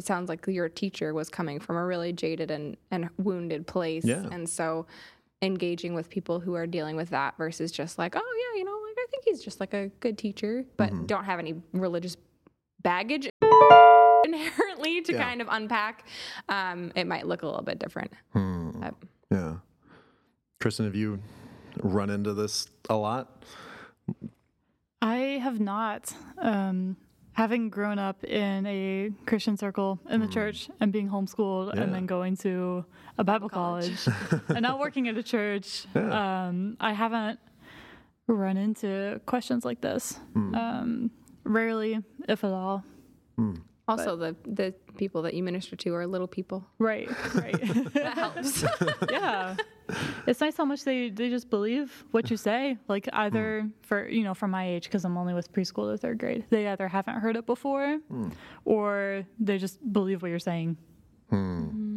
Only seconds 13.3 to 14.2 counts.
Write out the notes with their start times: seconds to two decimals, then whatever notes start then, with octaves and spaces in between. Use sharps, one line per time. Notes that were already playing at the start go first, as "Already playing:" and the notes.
13.42 A4
13.51 B5
13.61 D5
13.70 F5